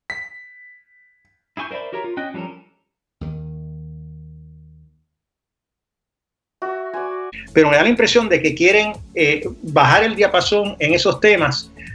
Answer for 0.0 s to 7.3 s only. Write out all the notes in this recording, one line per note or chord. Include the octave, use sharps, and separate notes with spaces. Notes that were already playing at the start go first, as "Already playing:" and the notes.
B6
E4 G#4 G#5 C#6 G6
A#4 C5 D5 E5 B5
F#4 G4 A#4 C#5 A#5
F4
C#4 D#5 G5 F#6
F3 G3 C#4 A4 A#4
D#2 D#3
F#4 E5 C#6
F#4 D5 G#5